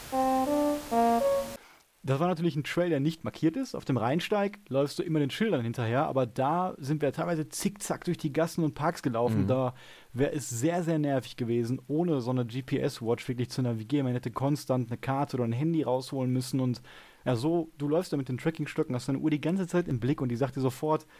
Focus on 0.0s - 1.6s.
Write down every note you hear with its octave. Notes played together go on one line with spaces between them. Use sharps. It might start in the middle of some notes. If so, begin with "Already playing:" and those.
C4
D4
A#3
C#5